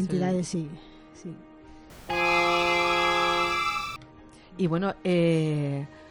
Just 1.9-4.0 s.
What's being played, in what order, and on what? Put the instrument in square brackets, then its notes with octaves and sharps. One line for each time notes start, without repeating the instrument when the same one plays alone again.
[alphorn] F3 [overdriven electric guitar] G#4 [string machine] D6 E6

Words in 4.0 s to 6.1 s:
Y bueno, eh,